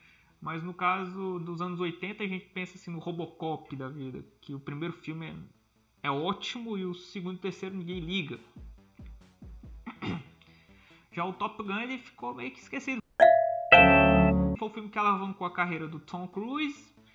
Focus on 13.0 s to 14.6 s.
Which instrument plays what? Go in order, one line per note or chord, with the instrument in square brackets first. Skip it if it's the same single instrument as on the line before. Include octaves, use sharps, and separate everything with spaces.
[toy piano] D5 E5 F5
[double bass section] D2 F#3 C#4 [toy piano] C5 F5 [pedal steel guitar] E5 G5 A5